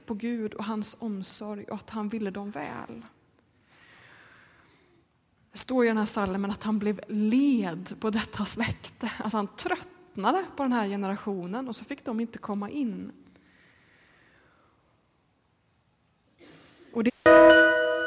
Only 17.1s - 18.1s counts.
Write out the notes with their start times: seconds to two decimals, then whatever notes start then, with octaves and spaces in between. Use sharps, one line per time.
17.26 E4 B4 D#5
17.50 F#6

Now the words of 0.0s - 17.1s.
på Gud och hans omsorg och att han ville dem väl. Det står i den här salmen att han blev led på detta släkte. Alltså han tröttnade på den här generationen och så fick de inte komma in. Och det